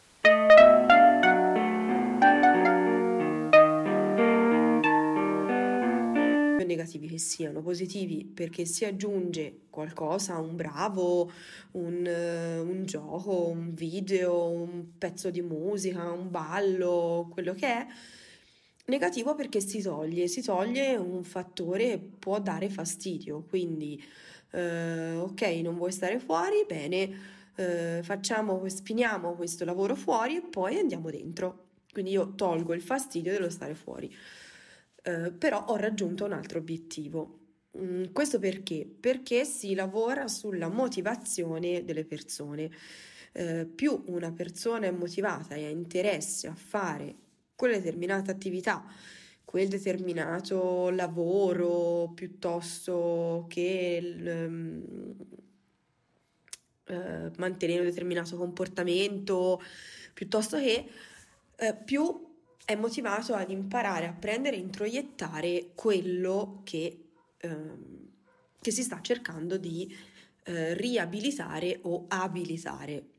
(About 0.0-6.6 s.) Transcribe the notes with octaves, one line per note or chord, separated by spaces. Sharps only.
A3 D#5
D#5
B2 E5
D4 F5
F#3 F#5
A3
B2
D4 G5
F#5
F#3
F5
A#3
D#3
D#3 D#5
G3
A#3
D#3
D#3 A5
G3
B3
A#2
D4